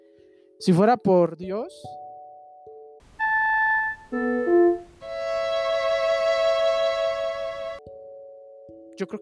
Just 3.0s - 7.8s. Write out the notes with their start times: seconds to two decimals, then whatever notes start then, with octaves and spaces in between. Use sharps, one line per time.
3.20 A5
4.13 B3 A4
4.47 F4
5.06 C#5 E5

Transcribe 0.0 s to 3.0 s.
Si fuera por Dios,